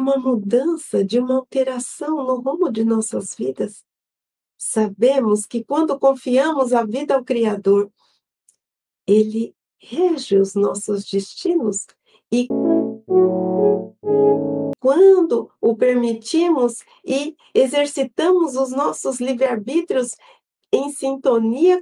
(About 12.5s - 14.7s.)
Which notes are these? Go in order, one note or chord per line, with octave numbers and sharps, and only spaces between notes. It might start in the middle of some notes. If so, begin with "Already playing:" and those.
Already playing: B2 A3 C#4
E4
A2 F#3 A3 F#4
G#4
G#2 D#3 A3 C#4 G#4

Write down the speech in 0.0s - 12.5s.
uma mudança, de uma alteração no rumo de nossas vidas. Sabemos que quando confiamos a vida ao Criador, Ele rege os nossos destinos e